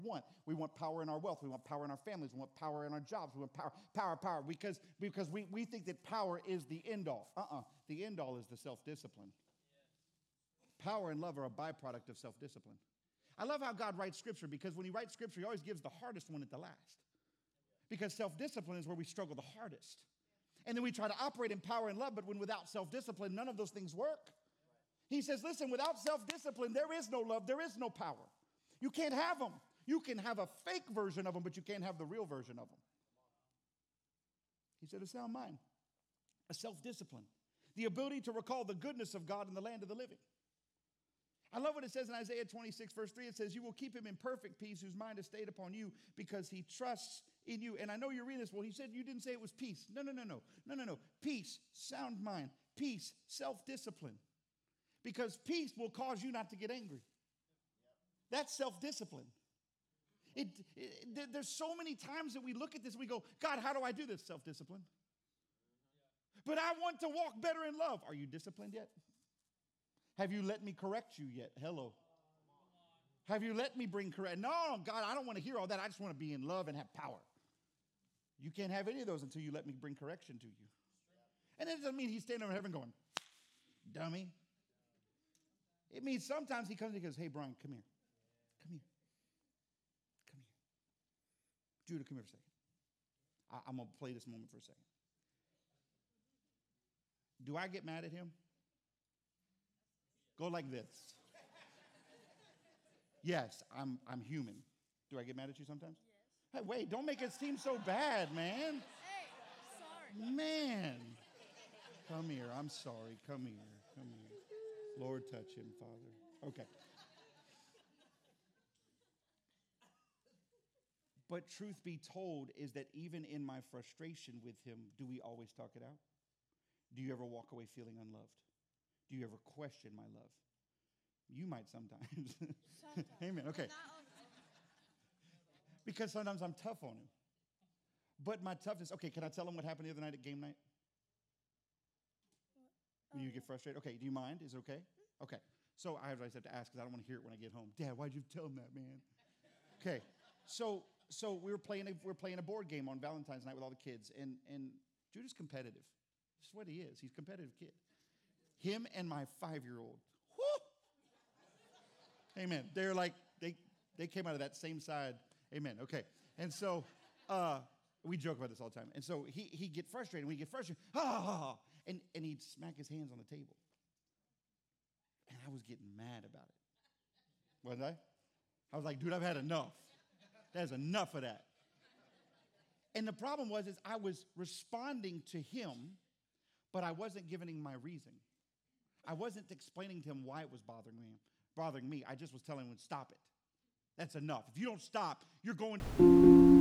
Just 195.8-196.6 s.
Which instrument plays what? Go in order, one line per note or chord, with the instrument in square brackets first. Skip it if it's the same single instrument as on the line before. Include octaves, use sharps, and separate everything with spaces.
[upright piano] F3 [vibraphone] C#4
[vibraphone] C#4
[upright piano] F3
[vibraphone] C#4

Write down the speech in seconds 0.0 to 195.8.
want. We want power in our wealth. We want power in our families. We want power in our jobs. We want power, power, power, because, because we, we think that power is the end all. Uh uh The end all is the self discipline. Power and love are a byproduct of self discipline. I love how God writes scripture because when He writes scripture, He always gives the hardest one at the last because self discipline is where we struggle the hardest. And then we try to operate in power and love, but when without self discipline, none of those things work. He says, listen, without self discipline, there is no love, there is no power. You can't have them. You can have a fake version of them, but you can't have the real version of them. He said, a sound mind, a self discipline, the ability to recall the goodness of God in the land of the living. I love what it says in Isaiah 26, verse 3. It says, You will keep him in perfect peace whose mind is stayed upon you because he trusts in you. And I know you're reading this. Well, he said you didn't say it was peace. No, no, no, no. No, no, no. Peace, sound mind, peace, self discipline. Because peace will cause you not to get angry. That's self discipline. It, it, there's so many times that we look at this we go, God, how do I do this self discipline? But I want to walk better in love. Are you disciplined yet? Have you let me correct you yet? Hello. Have you let me bring correct? No, God, I don't want to hear all that. I just want to be in love and have power. You can't have any of those until you let me bring correction to you. And it doesn't mean he's standing over heaven going, dummy. It means sometimes he comes and he goes, hey, Brian, come here. Come here. Come here. Judah, come here for a second. I, I'm going to play this moment for a second. Do I get mad at him? Go like this. Yes, I'm, I'm human. Do I get mad at you sometimes? Yes. Hey, wait, don't make it seem so bad, man. Hey, sorry. Man. Come here. I'm sorry. Come here. Come here. Lord, touch him, Father. Okay. But truth be told, is that even in my frustration with him, do we always talk it out? Do you ever walk away feeling unloved? Do you ever question my love? You might sometimes. sometimes. Amen. Okay. because sometimes I'm tough on him. But my toughness, okay, can I tell him what happened the other night at game night? When you get frustrated? Okay, do you mind? Is it okay? Okay. So I have, have to ask because I don't want to hear it when I get home. Dad, why'd you tell him that, man? Okay. So so we were playing a, we are playing a board game on Valentine's night with all the kids, and and Judah's competitive. That's what he is. He's a competitive kid him and my five year old. Amen. They're like, they, they came out of that same side. Amen. Okay. And so uh, we joke about this all the time. And so he, he'd get frustrated. He get frustrated, ah, and, and he'd smack his hands on the table. And I was getting mad about it. Wasn't I? I was like, dude, I've had enough. There's enough of that. And the problem was is I was responding to him, but I wasn't giving him my reason. I wasn't explaining to him why it was bothering me. Bothering me. I just was telling him, stop it. That's enough. If you don't stop, you're going